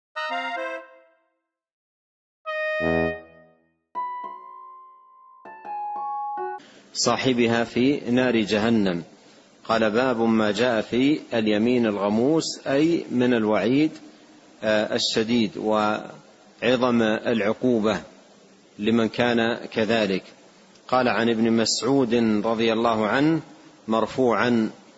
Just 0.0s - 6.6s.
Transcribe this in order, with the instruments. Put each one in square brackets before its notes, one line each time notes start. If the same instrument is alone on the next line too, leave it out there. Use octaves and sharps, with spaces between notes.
[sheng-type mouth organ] D#5 A#5 E6 [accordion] F#6
[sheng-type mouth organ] C4 [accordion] F5 A#5
[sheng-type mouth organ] E4 [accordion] C5
[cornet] D#5
[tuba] E2
[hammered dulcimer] B5
C6
A5
G#5
C#6
F#4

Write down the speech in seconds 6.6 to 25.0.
صاحبها في نار جهنم. قال باب ما جاء في اليمين الغموس أي من الوعيد الشديد وعظم العقوبة لمن كان كذلك. قال عن ابن مسعود رضي الله عنه مرفوعا